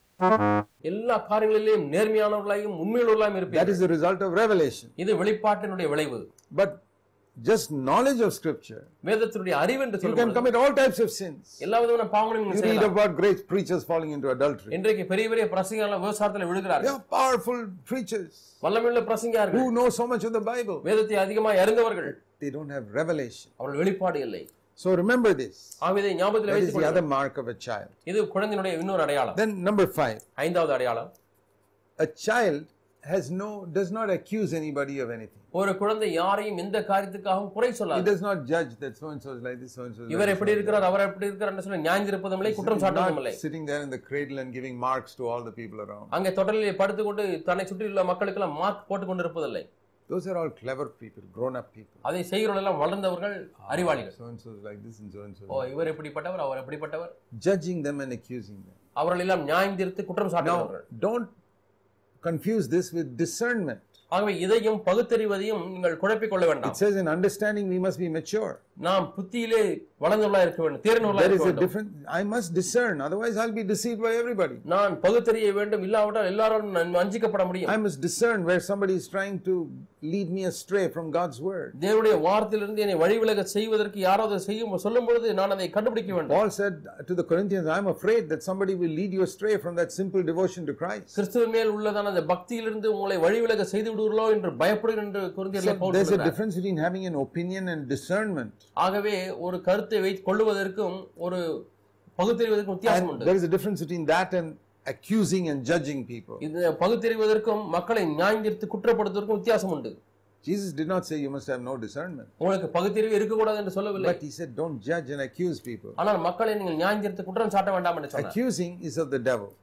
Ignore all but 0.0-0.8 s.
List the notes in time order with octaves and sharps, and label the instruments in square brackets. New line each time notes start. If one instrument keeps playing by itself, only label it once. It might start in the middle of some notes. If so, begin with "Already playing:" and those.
[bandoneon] F#3
A3
G#2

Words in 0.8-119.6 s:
எல்லா காரியங்களிலேயும் நேர்மையானவர்களாயும் உண்மையுள்ளவர்களாயும் That இருப்பீர்கள் is the result of revelation. இது வெளிப்பாட்டினுடைய விளைவு But just knowledge of Scripture, வேதத்தினுடைய அறிவு என்று you சொல்லும் can commit all types of sins. எல்லா விதமான பாவங்களையும் You நீங்கள் read செய்யலாம் about great preachers falling into adultery. இன்றைக்கு பெரிய பெரிய பிரசங்கங்கள் விவசாயத்தில் விழுகிறார்கள் are powerful preachers வல்லமையுள்ள பிரசங்கியார்கள் who know so much of the Bible. வேதத்தை அதிகமாக அறிந்தவர்கள் They don't have revelation. அவர்கள் வெளிப்பாடு இல்லை So remember this. ஆவிதை ஞாபகத்தில் வைத்துக் கொள்ளுங்கள். other mark of a child. இது குழந்தையினுடைய இன்னொரு அடையாளம் Then number five, ஐந்தாவது அடையாளம் a child has no does not accuse anybody of anything. ஒரு குழந்தை யாரையும் எந்த காரியத்துக்காகவும் குறை He சொல்லாது does not judge that so and so is like this, so and so இவர் எப்படி இருக்கிறார் அவர் எப்படி இருக்கிறார் என்று சொல்லி நியாயந்திருப்பதும் இல்லை குற்றம். சாட்டுவதும் இல்லை sitting there in the cradle and giving marks to all the people around. அங்கே தொடரிலே படுத்துக்கொண்டு தன்னை சுற்றியுள்ள மக்களுக்கெல்லாம் மார்க் போட்டுக் கொண்டிருப்பதில்லை Those are all clever people, grown up people. அதை செய்கிறவர்கள் வளர்ந்தவர்கள் அறிவாளிகள் this and so and so. ஓ இவர் எப்படிப்பட்டவர் அவர் எப்படிப்பட்டவர் Judging them and accusing them. அவர்கள் எல்லாம் நியாயந்திருத்து குற்றம் சாட்டுகிறவர்கள் Now, don't confuse this with discernment. ஆகவே இதையும் பகுத்தறிவதையும் நீங்கள் குழப்பிக் கொள்ள வேண்டாம் It says in understanding we must be mature. நாம் புத்தியிலே வளர்ந்துள்ளா இருக்க வேண்டும் is இருக்க a வேண்டும் different, I must discern, otherwise I'll be deceived by everybody. நான் பகுத்தறிய வேண்டும் இல்லாவிட்டால் எல்லாரும் நான் வஞ்சிக்கப்பட முடியும் I must discern where somebody is trying to lead me astray from God's word. தேவனுடைய வார்த்தையிலிருந்து என்னை வழிவிலக செய்வதற்கு யாராவது செய்யும் சொல்லும் பொழுது நான் அதை கண்டுபிடிக்க வேண்டும் Paul said to the Corinthians, I'm afraid that somebody will lead you astray from that simple devotion to Christ. கிறிஸ்துவின் மேல் உள்ளதான அந்த பக்தியிலிருந்து உங்களை வழிவிலக செய்து விடுவீர்களோ என்று பயப்படுகிறேன் என்று குருந்தியர்களை So Pavul there's a difference between having an opinion and discernment. ஆகவே ஒரு கருத்தை வைத்து கொள்ளுவதற்கும் ஒரு பகுத்தறிவதற்கும் வித்தியாசம் உண்டு there is a difference between that and accusing and judging people. இது பகுத்தறிவதற்கும் மக்களை நியாயந்திருத்து குற்றப்படுத்துவதற்கும் வித்தியாசம் உண்டு Jesus did not say you must have no discernment. உங்களுக்கு பகுத்தறிவு இருக்கக்கூடாது என்று சொல்லவில்லை But he said, don't judge and accuse people. ஆனால் மக்களை நீங்கள் நியாயந்திருத்து குற்றம் சாட்ட வேண்டாம் என்று சொன்னார் Accusing is of the devil.